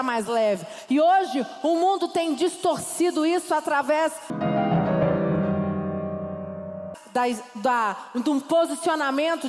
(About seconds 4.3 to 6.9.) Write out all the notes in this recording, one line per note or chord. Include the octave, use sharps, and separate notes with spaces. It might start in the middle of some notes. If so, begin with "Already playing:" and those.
Already playing: C#3 E3 G#3 B3 D#4
C#3 E3 G#3 B3 D#4 D#5 F5
F5 G5
E2 C#3 E3 G3 E5 F#5
C#5 D#5
E2 C#3 E3 G3 C5 D5
F#2 D#3 G3